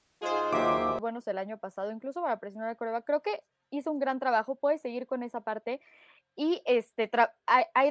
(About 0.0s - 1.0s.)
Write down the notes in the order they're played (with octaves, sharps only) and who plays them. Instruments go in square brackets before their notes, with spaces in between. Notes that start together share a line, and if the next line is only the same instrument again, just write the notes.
[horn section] G#2 G#3 F4 [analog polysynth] G#4 C5
[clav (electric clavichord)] D#2 F#3 D#4 [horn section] F4 E5 [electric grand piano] D6